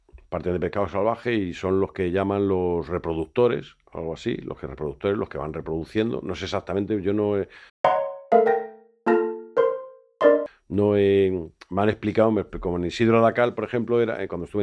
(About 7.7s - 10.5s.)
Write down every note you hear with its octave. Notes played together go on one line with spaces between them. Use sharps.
C#5 D#5 F#5 A#5 C6
A3 A4 A#4 E5 F5
A#4 G5 A#6
A#3 F4 A4 A5 F6 A#6
A#4 C5 C6
D4 A#4 D5 D#5 C6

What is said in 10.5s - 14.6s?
no he, me han explicado, como en Isidro Lacal, por ejemplo, era, eh, cuando estuve